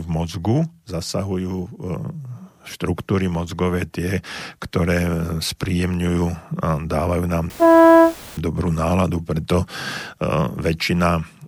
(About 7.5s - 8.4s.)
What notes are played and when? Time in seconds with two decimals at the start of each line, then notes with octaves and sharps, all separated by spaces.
7.61 E4